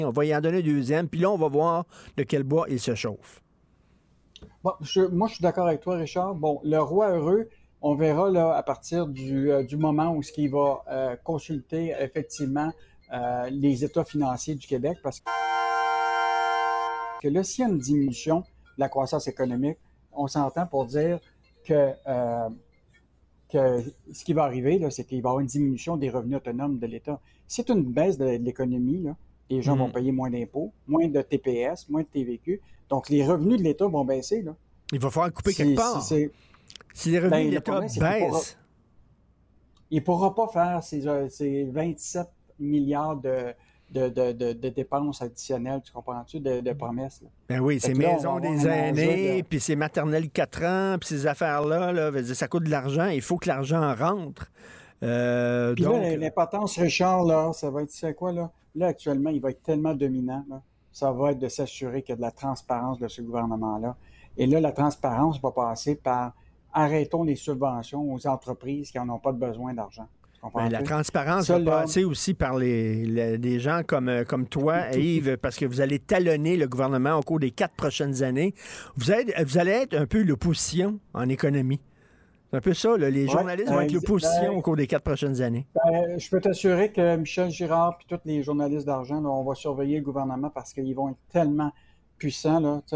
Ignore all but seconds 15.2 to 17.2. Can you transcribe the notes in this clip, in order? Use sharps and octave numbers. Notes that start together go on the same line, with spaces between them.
F4 A#4 G5 C6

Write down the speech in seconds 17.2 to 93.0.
que là, s'il y a une diminution de la croissance économique, on s'entend pour dire que que ce qui va arriver, là, c'est qu'il va y avoir une diminution des revenus autonomes de l'État. C'est une baisse de, l'économie, là. Les gens Mm. vont payer moins d'impôts, moins de TPS, moins de TVQ. Donc, les revenus de l'État vont baisser. Là. Il va falloir couper Si- quelque part. si les revenus Ben, de le l'État problème, baissent, Il ne pourra pas faire ces, euh, ces 27 milliards de, de, de, de, de dépenses additionnelles, tu comprends-tu, de, de promesses. là. Ben oui, Fait ces que là, on maisons va avoir des aînés, puis ces maternelles 4 ans, puis ces affaires-là, là, ça coûte de l'argent. Il faut que l'argent rentre. Euh, Puis donc, là, l'importance, Richard, là, ça va être, tu sais quoi, là? Là, actuellement, il va être tellement dominant, là. Ça va être de s'assurer qu'il y a de la transparence de ce gouvernement-là. Et là, la transparence va passer par arrêtons les subventions aux entreprises qui n'en ont pas de besoin d'argent. Ben, la transparence va passer aussi par les, gens comme, euh, comme toi, Yves, parce que vous allez talonner le gouvernement au cours des quatre prochaines années. Vous allez, vous allez être un peu l'opposition en économie. C'est un peu ça, là. les Ouais, journalistes vont euh, être l'opposition ben- au cours des quatre prochaines années. Ben, je peux t'assurer que Michel Girard et tous les journalistes d'argent, on va surveiller le gouvernement parce qu'ils vont être tellement puissants, là. Tu